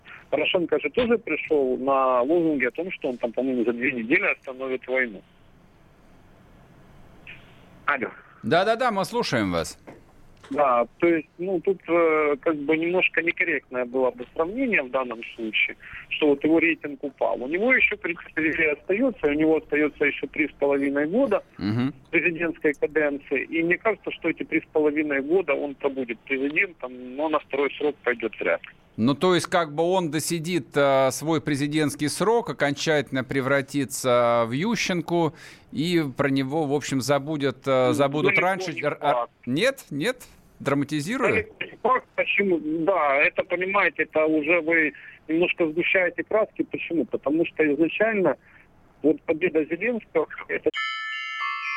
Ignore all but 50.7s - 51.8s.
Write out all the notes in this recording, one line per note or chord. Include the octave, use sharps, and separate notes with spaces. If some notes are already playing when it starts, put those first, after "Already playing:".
E6 A6 C7 C#7 F#7 G7
F7
C#6 D6 C7
C7 D7 D#7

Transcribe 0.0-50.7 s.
Порошенко же тоже пришел на лозунги о том, что он там, по-моему, за две недели остановит войну. Алло. Да-да-да, мы слушаем вас. Да, то есть, ну, тут э, как бы немножко некорректное было бы сравнение в данном случае, что вот его рейтинг упал. У него еще, в принципе, остается, у него остается еще три с половиной года угу. президентской каденции, и мне кажется, что эти три с половиной года он пробудет президентом, но на второй срок пойдет вряд ли. Ну, то есть, как бы он досидит э, свой президентский срок, окончательно превратится в Ющенку, и про него, в общем, забудет, э, забудут ну, раньше. Не а, нет, нет, драматизирую? Почему? Да, это, понимаете, это уже вы немножко сгущаете краски. Почему? Потому что изначально вот победа Зеленского, это